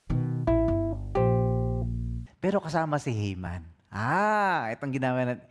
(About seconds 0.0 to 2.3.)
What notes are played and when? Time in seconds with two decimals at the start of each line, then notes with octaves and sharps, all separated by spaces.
0.10 B2 D#3
0.47 A1 E4
0.68 G1
1.15 A#1 G4 C5